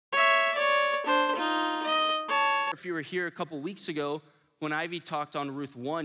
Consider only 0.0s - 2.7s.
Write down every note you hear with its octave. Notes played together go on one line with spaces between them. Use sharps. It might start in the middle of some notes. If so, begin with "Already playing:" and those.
C#5 E5
C#5 D5
D4 C5
D#4 F4
D#5
C#5 A5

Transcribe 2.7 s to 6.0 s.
if you were here a couple weeks ago, when Ivy talked on Ruth 1,